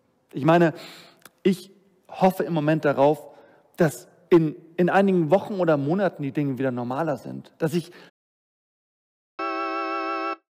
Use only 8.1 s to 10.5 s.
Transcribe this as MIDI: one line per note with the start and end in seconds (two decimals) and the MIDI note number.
9.39 10.33 64
9.39 10.33 67
9.39 10.33 73
9.39 10.33 88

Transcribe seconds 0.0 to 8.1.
Ich meine, ich hoffe im Moment darauf, dass in, in einigen Wochen oder Monaten die Dinge wieder normaler sind, dass ich